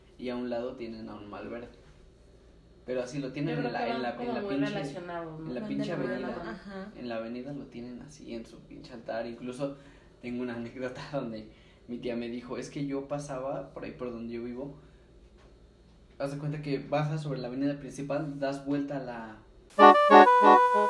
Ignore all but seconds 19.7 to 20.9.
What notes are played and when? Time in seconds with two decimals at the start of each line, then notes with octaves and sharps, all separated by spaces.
19.78 G#3 D4 F#4 D5
19.94 D5
20.10 G#3 D4 F#4 C#5
20.26 B4
20.42 G#3 D4 F#4
20.74 G#3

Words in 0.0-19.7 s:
y a un lado tienen a un Malverde. Pero así lo tienen en la, en la, en la pinche, en la pinche avenida. En la avenida lo tienen así en su pinche altar. Incluso tengo una anécdota donde mi tía me dijo, es que yo pasaba por ahí por donde yo vivo. Haz de cuenta que bajas sobre la avenida principal, das vuelta a la,